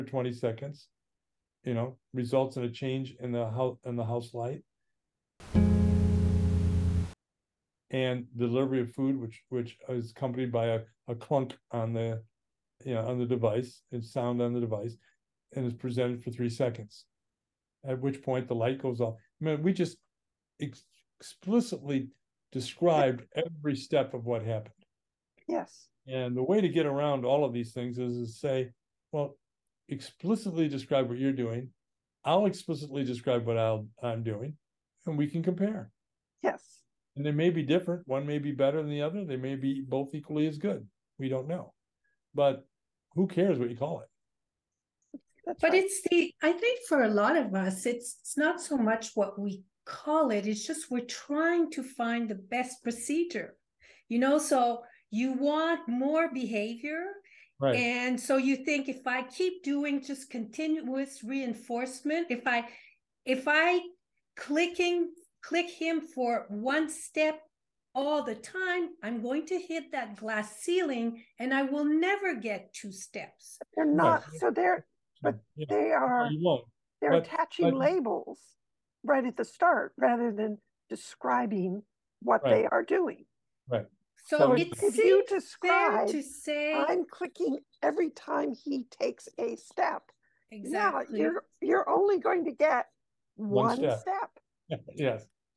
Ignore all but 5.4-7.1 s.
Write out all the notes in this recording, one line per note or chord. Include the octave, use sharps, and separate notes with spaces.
D#1 F2 G#3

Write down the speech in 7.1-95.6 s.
And delivery of food, which which is accompanied by a, a clunk on the you know on the device and sound on the device and is presented for three seconds. At which point the light goes off. I mean, we just ex- explicitly described every step of what happened. Yes. And the way to get around all of these things is to say, well, explicitly describe what you're doing. I'll explicitly describe what I'll, I'm doing, and we can compare. Yes. And they may be different. One may be better than the other. They may be both equally as good. We don't know. But who cares what you call it? That's But right. it's the, I think for a lot of us, it's, it's not so much what we call it, it's just we're trying to find the best procedure. You know, so you want more behavior. Right. And so you think if I keep doing just continuous reinforcement, if I if I clicking click him for one step all the time, I'm going to hit that glass ceiling and I will never get two steps. they're not Right. so they're but Yeah. they are You won't. they're but- attaching but- labels right at the start rather than describing what Right. they are doing. So, So it's if you seems fair describe, to say I'm clicking every time he takes a step. exactly. Yeah, you're you're only going to get One one, step. step. yes.